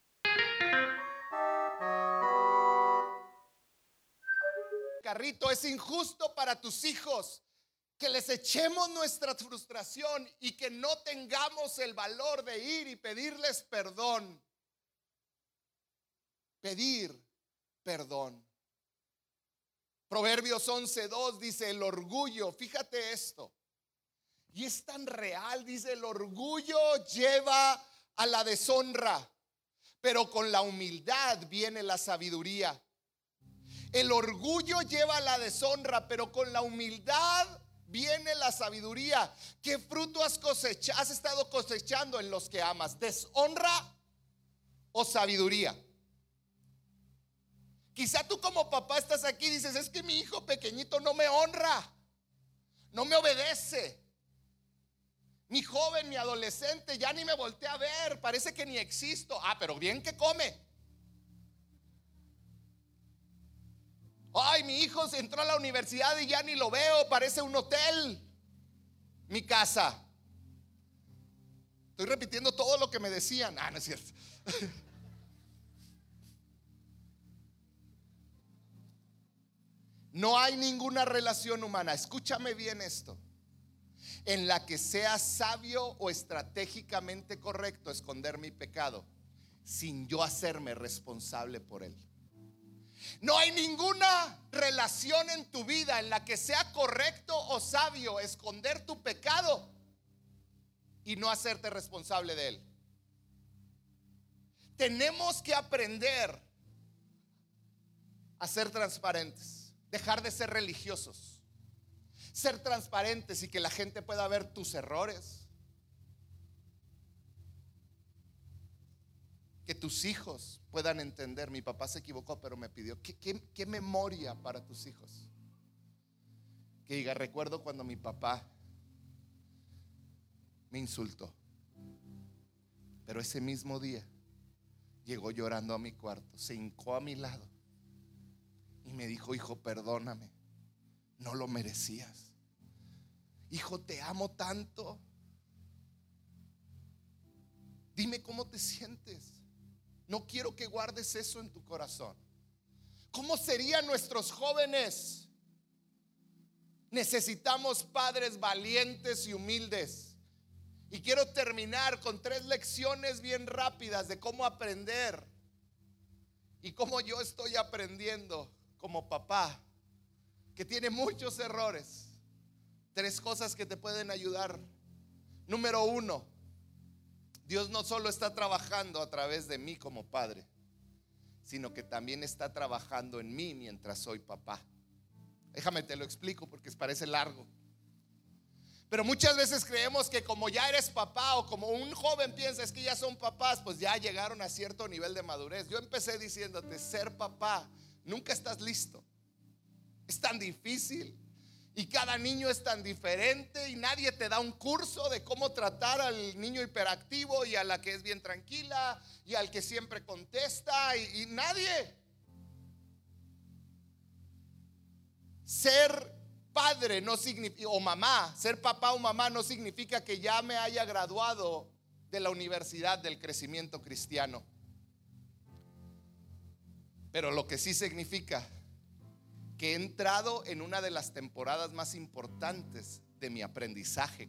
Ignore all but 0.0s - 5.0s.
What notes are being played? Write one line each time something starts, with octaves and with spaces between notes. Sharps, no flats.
G#4
A#4
F4
C4
C#5 A#5
D#4 G4 E5 A5
F#3 C#5 D#5
G3 B3 F#4 B5
G6
D5
G#4
C#5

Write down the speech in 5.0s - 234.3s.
carrito, es injusto para tus hijos. Que les echemos nuestra frustración y que no tengamos el valor de ir y pedirles perdón. Pedir perdón. Proverbios 11.2 dice, el orgullo, fíjate esto, y es tan real, dice, el orgullo lleva a la deshonra, pero con la humildad viene la sabiduría. El orgullo lleva a la deshonra, pero con la humildad viene la sabiduría. ¿Qué fruto has cosechado? Has estado cosechando en los que amas, deshonra o sabiduría. Quizá tú como papá estás aquí y dices, es que mi hijo pequeñito no me honra, no me obedece. Mi joven, mi adolescente, ya ni me volteé a ver, parece que ni existo. Ah, pero bien que come. Ay, mi hijo se entró a la universidad y ya ni lo veo, parece un hotel. Mi casa. Estoy repitiendo todo lo que me decían. Ah, no es cierto. No hay ninguna relación humana. Escúchame bien esto en la que sea sabio o estratégicamente correcto esconder mi pecado sin yo hacerme responsable por él. No hay ninguna relación en tu vida en la que sea correcto o sabio esconder tu pecado y no hacerte responsable de él. Tenemos que aprender a ser transparentes, dejar de ser religiosos ser transparentes y que la gente pueda ver tus errores. Que tus hijos puedan entender, mi papá se equivocó, pero me pidió, ¿qué, memoria para tus hijos? Que diga, recuerdo cuando mi papá me insultó, pero ese mismo día llegó llorando a mi cuarto, se hincó a mi lado y me dijo, hijo, perdóname no lo merecías. Hijo, te amo tanto. Dime cómo te sientes. No quiero que guardes eso en tu corazón. ¿Cómo serían nuestros jóvenes? Necesitamos padres valientes y humildes. Y quiero terminar con tres lecciones bien rápidas de cómo aprender y cómo yo estoy aprendiendo como papá que tiene muchos errores. Tres cosas que te pueden ayudar. Número uno, Dios no solo está trabajando a través de mí como padre, sino que también está trabajando en mí mientras soy papá. Déjame te lo explico porque parece largo. Pero muchas veces creemos que como ya eres papá o como un joven piensa es que ya son papás, pues ya llegaron a cierto nivel de madurez. Yo empecé diciéndote, ser papá, nunca estás listo. Es tan difícil Y cada niño es tan diferente y nadie te da un curso de cómo tratar al niño hiperactivo y a la que es bien tranquila y al que siempre contesta y, nadie. Ser padre no o mamá, ser papá o mamá no significa que ya me haya graduado de la universidad del crecimiento cristiano. Pero lo que sí significa que he entrado en una de las temporadas más importantes de mi aprendizaje